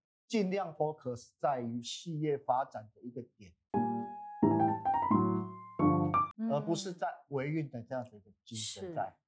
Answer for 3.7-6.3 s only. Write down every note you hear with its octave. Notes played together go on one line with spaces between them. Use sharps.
A#2 G3 G#5
A2 E3 G3 A#5
G#5
G5
A5
G5
A#5
B5
A2 F#3 C6
G2 D3 F3 C#6
D6